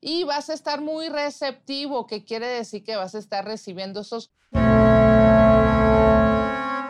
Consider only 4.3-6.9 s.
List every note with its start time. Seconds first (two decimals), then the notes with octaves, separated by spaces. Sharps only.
4.55 D1 B1 E2 A3 C4 C#4 C#5 E5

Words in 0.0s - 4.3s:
Y vas a estar muy receptivo, que quiere decir que vas a estar recibiendo esos